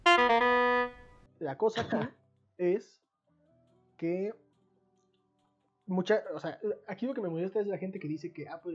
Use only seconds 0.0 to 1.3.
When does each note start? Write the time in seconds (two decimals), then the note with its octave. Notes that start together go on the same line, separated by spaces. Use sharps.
0.06 F4
0.18 B3
0.29 A#3
0.41 B3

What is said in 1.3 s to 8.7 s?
La cosa aquí es que mucha, o sea, aquí lo que me molesta es la gente que dice que Apple